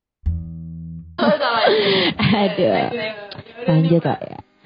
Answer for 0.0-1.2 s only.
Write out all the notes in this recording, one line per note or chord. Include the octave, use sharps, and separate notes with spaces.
E2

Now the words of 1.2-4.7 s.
Aduh. Lanjut, Pak ya.